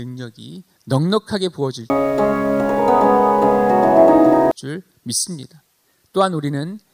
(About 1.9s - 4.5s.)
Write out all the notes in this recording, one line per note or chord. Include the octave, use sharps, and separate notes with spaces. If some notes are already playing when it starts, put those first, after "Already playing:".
Already playing: C#3 C#4 C#5 D#5
G#3 C#4
C#3 C#5
B4
A#4
B3 B4
G#3 C#4
C#3 G#3 G#4
F#3 F#4
E3 G#3
E4
D#4
C#3
D#4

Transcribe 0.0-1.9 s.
능력이 넉넉하게 부어질